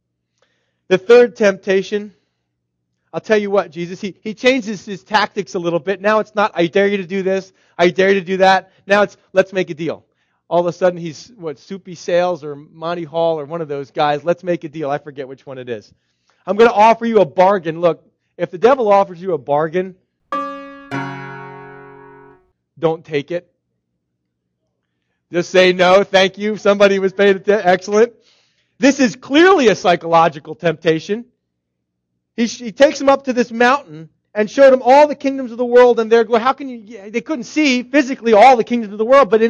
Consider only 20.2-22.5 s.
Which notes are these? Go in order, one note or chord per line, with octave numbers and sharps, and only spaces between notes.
C#4 D6
C#3 F#3 F5